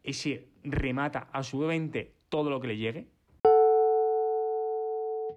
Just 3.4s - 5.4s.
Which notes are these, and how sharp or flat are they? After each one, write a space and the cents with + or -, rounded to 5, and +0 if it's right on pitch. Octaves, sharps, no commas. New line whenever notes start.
A4 +0 F#5 +0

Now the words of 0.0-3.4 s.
Ese remata absolutamente todo lo que le llegue